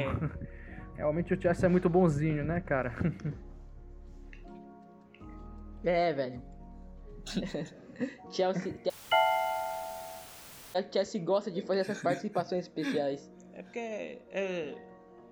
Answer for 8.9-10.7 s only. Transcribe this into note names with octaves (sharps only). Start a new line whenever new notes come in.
E5 F#5 A5 F6 C7 F#7